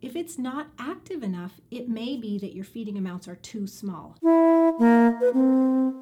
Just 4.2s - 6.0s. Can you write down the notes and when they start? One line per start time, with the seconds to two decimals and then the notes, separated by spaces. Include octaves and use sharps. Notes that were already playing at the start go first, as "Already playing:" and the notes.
4.23 E4
4.79 A#3
5.21 B4
5.34 C4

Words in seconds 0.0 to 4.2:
If it's not active enough, it may be that your feeding amounts are too small.